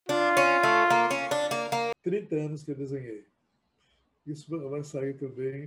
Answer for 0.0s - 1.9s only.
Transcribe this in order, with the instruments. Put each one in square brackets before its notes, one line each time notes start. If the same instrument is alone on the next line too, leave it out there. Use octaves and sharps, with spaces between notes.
[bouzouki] D4 [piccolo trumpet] F4
[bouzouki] C#4
A3
A#3
C#4
D4
A#3
A#3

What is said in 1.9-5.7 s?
30 anos que eu desenhei. Isso vai sair também,